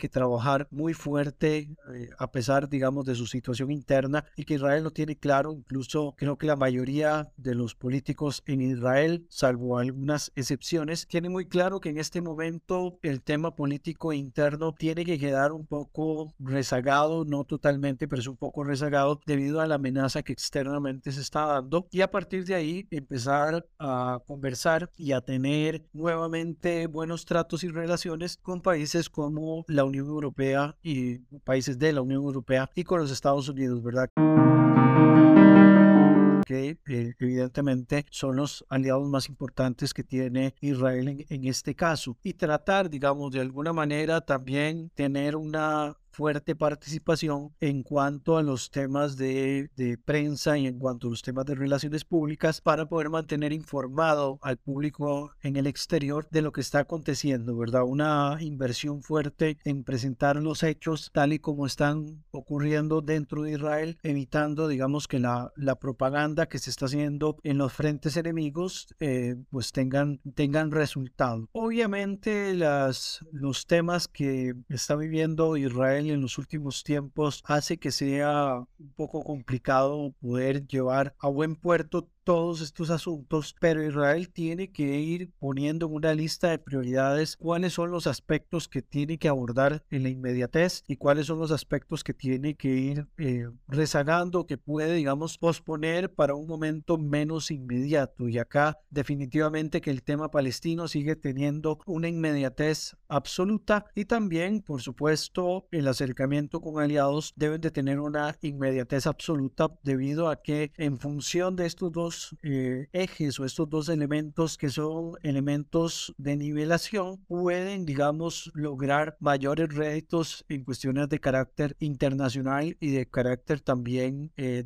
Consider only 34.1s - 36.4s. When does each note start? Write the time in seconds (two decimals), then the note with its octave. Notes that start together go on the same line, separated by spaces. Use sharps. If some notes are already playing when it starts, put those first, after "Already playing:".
34.17 D#3
34.37 C3
34.57 A#3
34.76 C3
34.96 D#3
35.15 D#3
35.36 G3
35.55 G3
35.76 D#4
35.95 D3
36.15 G3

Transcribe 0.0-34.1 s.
que trabajar muy fuerte eh, a pesar, digamos, de su situación interna y que Israel no tiene claro, incluso creo que la mayoría de los políticos en Israel, salvo algunas excepciones, tiene muy claro que en este momento el tema político interno tiene que quedar un poco poco rezagado, no totalmente, pero es un poco rezagado debido a la amenaza que externamente se está dando y a partir de ahí empezar a conversar y a tener nuevamente buenos tratos y relaciones con países como la Unión Europea y países de la Unión Europea y con los Estados Unidos, ¿verdad?